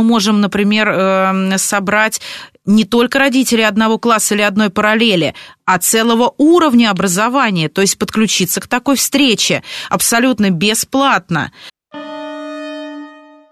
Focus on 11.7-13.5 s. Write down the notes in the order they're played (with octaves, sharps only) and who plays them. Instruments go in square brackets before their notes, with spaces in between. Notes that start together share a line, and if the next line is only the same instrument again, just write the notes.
[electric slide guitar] D4 [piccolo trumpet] D#5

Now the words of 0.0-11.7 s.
можем, например, э, собрать не только родителей одного класса или одной параллели, а целого уровня образования, то есть подключиться к такой встрече абсолютно бесплатно.